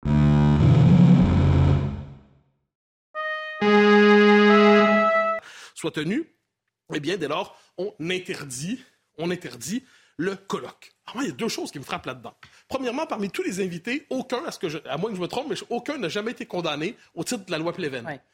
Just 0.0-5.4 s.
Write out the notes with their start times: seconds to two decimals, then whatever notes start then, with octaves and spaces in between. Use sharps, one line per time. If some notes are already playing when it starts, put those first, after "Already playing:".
0.05 D2
0.59 F#2 B2 D3 E3
0.85 C#3 F3 F#3 B3
1.20 F1 C#2
3.16 D#5
3.62 G#3 G#4
4.50 E5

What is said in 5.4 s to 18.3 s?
soient tenus, eh bien, dès lors, on interdit, on interdit le colloque. Moi, il y a deux choses qui me frappent là-dedans. Premièrement, parmi tous les invités, aucun, à, ce que je, à moins que je me trompe, mais aucun n'a jamais été condamné au titre de la loi Pleven.